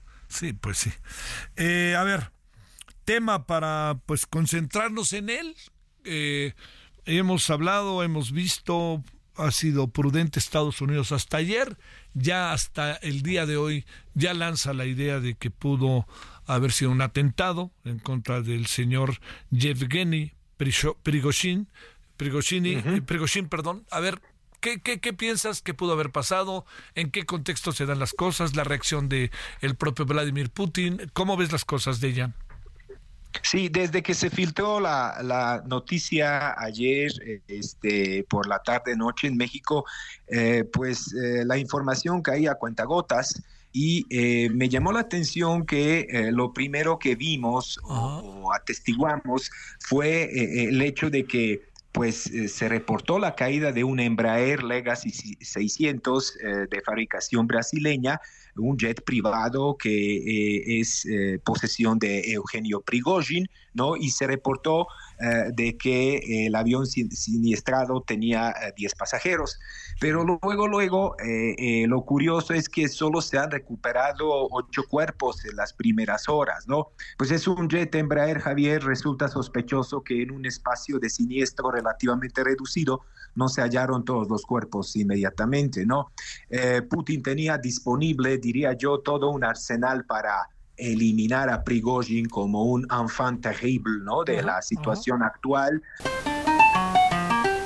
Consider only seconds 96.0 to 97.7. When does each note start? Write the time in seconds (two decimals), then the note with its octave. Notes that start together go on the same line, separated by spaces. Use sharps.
96.05 C5
96.26 D4
96.47 D#4
96.59 A5
96.75 F#3
96.95 F#5
97.11 F3
97.30 A#3
97.44 G4